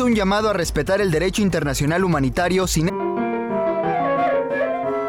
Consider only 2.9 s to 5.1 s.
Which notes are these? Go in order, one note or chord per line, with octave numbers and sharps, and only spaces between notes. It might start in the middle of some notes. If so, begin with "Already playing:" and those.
Already playing: G3
F4
A#3
A#4
G3 E5
E4
E3 G5
F5
C#4
C#5
C4 F5
C#5
A#4
C4 C#5
E5
C5
F5
C#3 E5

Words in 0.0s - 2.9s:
un llamado a respetar el derecho internacional humanitario sin